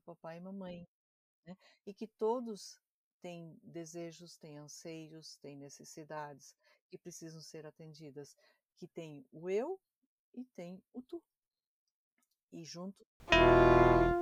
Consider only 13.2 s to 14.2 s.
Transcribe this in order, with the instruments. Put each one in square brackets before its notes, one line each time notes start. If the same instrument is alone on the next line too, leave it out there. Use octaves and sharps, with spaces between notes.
[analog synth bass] E1 [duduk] B2 [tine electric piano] E4 [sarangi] F4